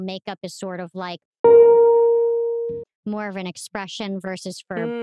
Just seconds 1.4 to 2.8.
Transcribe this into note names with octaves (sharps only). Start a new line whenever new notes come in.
A#4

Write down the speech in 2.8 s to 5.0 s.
more of an expression versus for Mm.